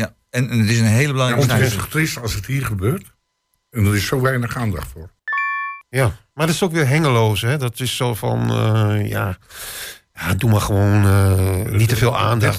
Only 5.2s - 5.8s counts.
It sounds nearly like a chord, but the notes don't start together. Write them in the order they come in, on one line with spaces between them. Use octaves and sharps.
A6 C#6 D7